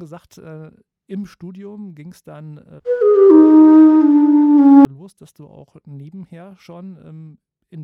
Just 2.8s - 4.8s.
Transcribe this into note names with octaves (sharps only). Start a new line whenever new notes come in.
B4
G#4
G4
D#4
D4
C#4